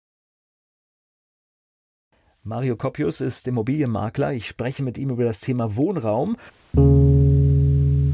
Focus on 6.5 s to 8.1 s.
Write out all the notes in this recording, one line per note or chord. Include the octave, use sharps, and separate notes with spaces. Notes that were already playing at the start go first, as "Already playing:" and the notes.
D#2 C#3